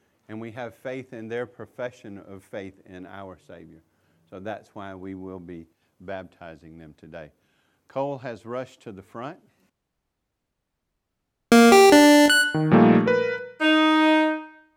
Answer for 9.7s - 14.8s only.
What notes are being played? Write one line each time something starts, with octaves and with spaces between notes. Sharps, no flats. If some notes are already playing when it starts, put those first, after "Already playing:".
A#3
G4
D4
F#6
D#3
A#2 F3 G3 A3 A#3 D#4
A#4 B4
D#4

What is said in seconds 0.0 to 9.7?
and we have faith in their profession of faith in our Savior. So that's why we will be baptizing them today. Cole has rushed to the front,